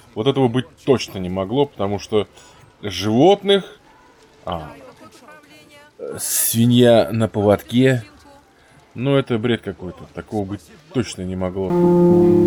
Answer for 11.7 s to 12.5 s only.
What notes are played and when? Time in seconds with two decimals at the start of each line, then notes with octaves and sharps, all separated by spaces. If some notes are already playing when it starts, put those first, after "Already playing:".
Already playing: F3
11.83 F3
12.10 G#2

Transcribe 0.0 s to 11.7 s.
Вот этого быть точно не могло, потому что животных... А, свинья на поводке ну, это бред какой-то. Такого быть точно не могло.